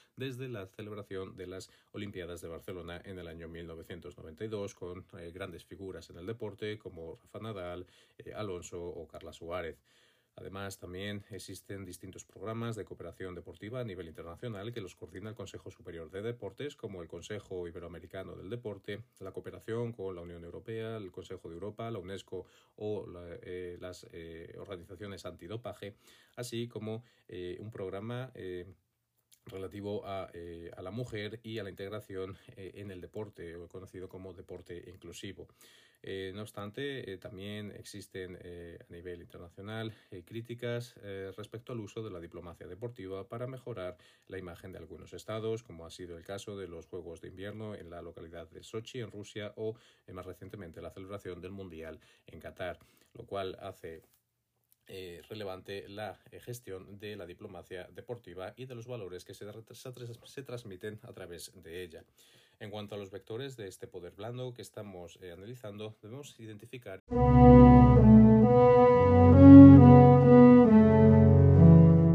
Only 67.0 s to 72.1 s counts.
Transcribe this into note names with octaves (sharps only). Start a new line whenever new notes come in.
C#2 B2 B3
A3
B3
F#2 C#3
C#4
B3
B3
F#2 C#3 A3
E3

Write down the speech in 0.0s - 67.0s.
desde la celebración de las Olimpiadas de Barcelona en el año 1992 con eh, grandes figuras en el deporte como Rafa Nadal, eh, Alonso o Carla Suárez. Además, también existen distintos programas de cooperación deportiva a nivel internacional que los coordina el Consejo Superior de Deportes, como el Consejo Iberoamericano del Deporte, la cooperación con la Unión Europea, el Consejo de Europa, la UNESCO o eh, las eh, organizaciones antidopaje, así como eh, un programa relativo a, eh, a, la mujer y a la integración eh, en el deporte, conocido como deporte inclusivo. Eh, no obstante, también existen a nivel internacional críticas respecto al uso de la diplomacia deportiva para mejorar la imagen de algunos estados, como ha sido el caso de los Juegos de Invierno en la localidad de Sochi, en Rusia, o más recientemente la celebración del Mundial en Qatar, lo cual hace eh, relevante la eh, gestión de la diplomacia deportiva y de los valores que se, se, transmiten a través de ella. En cuanto a los vectores de este poder blando que estamos eh, analizando, debemos identificar